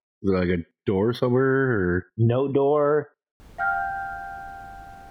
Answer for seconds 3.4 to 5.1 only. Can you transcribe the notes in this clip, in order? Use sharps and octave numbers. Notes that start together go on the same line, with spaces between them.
F5 G5 F6 G6